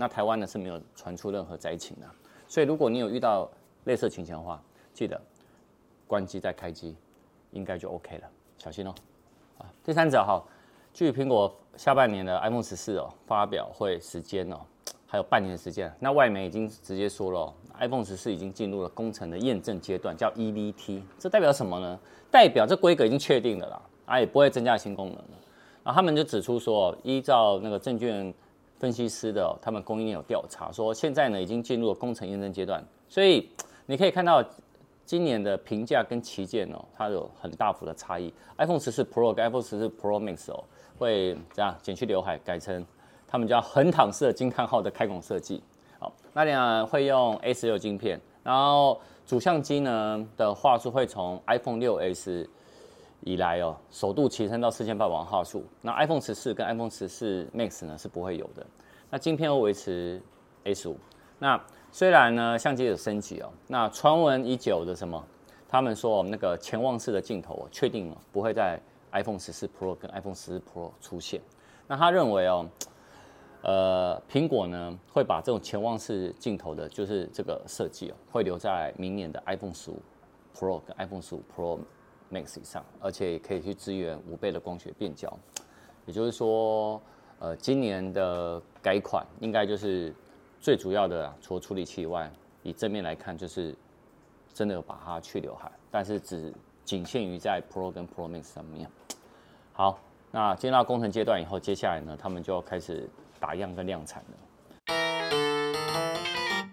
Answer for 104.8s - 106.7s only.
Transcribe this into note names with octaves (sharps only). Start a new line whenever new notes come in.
E3 A#4
G#4
D3 A4
D#3
D#3
E3
F3
C5
F3 B4
G3 A#4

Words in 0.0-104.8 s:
那台湾呢是没有传出任何灾情的，所以如果你有遇到类似情形的话，记得关机再开机，应该就 OK 了，小心哦。啊，第三则哈，据苹果下半年的 iPhone 十四哦发表会时间哦。还有半年的时间，那外媒已经直接说了，iPhone 十四已经进入了工程的验证阶段，叫 EVT，这代表什么呢？代表这规格已经确定了啦，啊也不会增加新功能了。然后他们就指出说，依照那个证券分析师的他们供应链有调查说，现在呢已经进入了工程验证阶段，所以你可以看到今年的评价跟旗舰哦，它有很大幅的差异。iPhone 十四 Pro 跟 iPhone 十四 Pro Max 哦，会这样剪去刘海，改成他们叫横躺式的惊叹号的开孔设计。好，那里 会用 A 十六晶片，然后主相机呢的画素会从 iPhone 六 S 以来哦，首度提升到四千八百万画素。那 iPhone 十四跟 iPhone 十四 Max 呢是不会有的。那晶片会维持 A 十五。那虽然呢相机有升级哦，那传闻已久的什么？他们说那个潜望式的镜头哦，确定不会在 iPhone 十四 Pro 跟 iPhone 十四 Pro 出现。那他认为哦。呃，苹果呢会把这种潜望式镜头的，就是这个设计哦，会留在明年的 iPhone 十五 Pro 跟 iPhone 十五 Pro Max 以上，而且也可以去支援五倍的光学变焦。也就是说，呃，今年的改款应该就是最主要的，除了处理器以外，以正面来看，就是真的有把它去刘海，但是只 仅限于在 Pro 跟 Pro Max 上面。好，那进到工程阶段以后，接下来呢，他们就要开始。打样跟量产的，